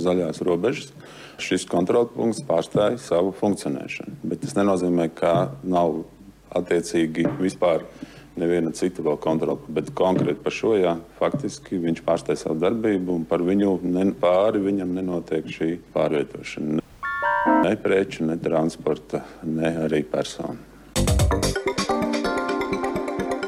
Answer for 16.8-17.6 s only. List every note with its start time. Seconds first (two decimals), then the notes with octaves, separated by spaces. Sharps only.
17.03 C#6 F6 A6
17.22 D5 A#5 B5 G6
17.46 A#3 C4 D#4 C5 E5 E6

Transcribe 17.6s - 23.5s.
Ne preču, ne transporta, ne arī personu.